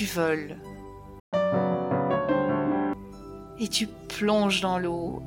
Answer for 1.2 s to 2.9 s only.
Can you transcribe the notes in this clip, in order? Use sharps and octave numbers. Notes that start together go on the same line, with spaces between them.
F#2 D5
C#3 F#3 B3
F#2
C#3 F#3 B3
D2 C#5
D3 G3 C5
D2
D3 G3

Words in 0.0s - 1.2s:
voles,